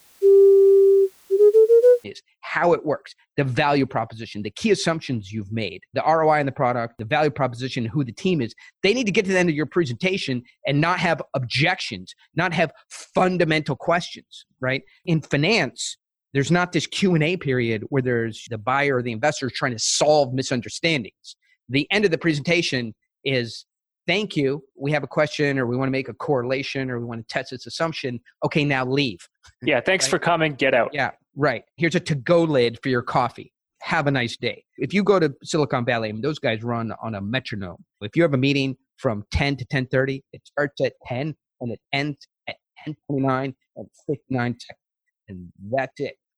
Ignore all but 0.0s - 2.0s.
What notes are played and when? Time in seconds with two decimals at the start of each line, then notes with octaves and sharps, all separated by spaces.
0.22 G4
1.31 G4
1.38 G#4
1.54 A4
1.68 A#4
1.82 B4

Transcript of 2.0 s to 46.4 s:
is, how it works, the value proposition, the key assumptions you've made, the ROI in the product, the value proposition, who the team is. They need to get to the end of your presentation and not have objections, not have fundamental questions, right? In finance, there's not this Q&A period where there's the buyer or the investor trying to solve misunderstandings. The end of the presentation is thank you. We have a question or we want to make a correlation or we want to test this assumption. Okay, now leave. Yeah, thanks right? for coming. Get out. Yeah, right. Here's a to go lid for your coffee. Have a nice day. If you go to Silicon Valley, I mean, those guys run on a metronome. If you have a meeting from 10 to 10:30, it starts at 10 and it ends at 10:29 and 59 seconds, and that's it.